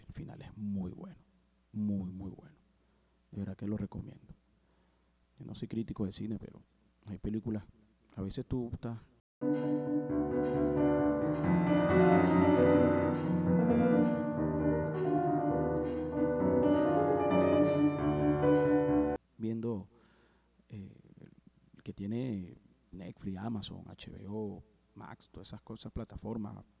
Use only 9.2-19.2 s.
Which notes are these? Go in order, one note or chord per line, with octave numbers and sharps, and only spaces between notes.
D3 B3
D3
D3
D2
D2 B3
D2
D3 D4
D2
D#3
F2
D#3 D4
D#4
F2 F#4
F4
F#2 D#4
D#4
F#2
D4
D#3 B3
D4
D#3 B3
D#3
F2
F2 B3
A#3
F2 A#3
B3
D#3 D4
D#3
D#2 D#4
D4
D#2 D4
A#4
D#2
F#4
D3 F4
F4
D3 D#4
D4
D#2 B3
B3
D#3
D#3
D4
D#3 B3
F#2 B3
B3
F#2 D4
D#4
D#3 F4
G#4
D#3 G#4
D5
F#2 D5
D#5
D3 D5
D3
D2
D3
D3 B4
D3
D2